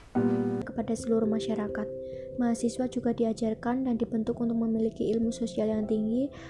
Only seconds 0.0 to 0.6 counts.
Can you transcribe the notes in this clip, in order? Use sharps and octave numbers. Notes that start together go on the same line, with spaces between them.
A#2 G3 B3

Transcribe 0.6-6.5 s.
kepada seluruh masyarakat. Mahasiswa juga diajarkan dan dibentuk untuk memiliki ilmu sosial yang tinggi